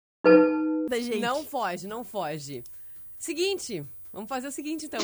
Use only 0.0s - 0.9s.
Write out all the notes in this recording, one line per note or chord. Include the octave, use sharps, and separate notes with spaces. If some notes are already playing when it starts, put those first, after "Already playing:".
D#4 B4 A5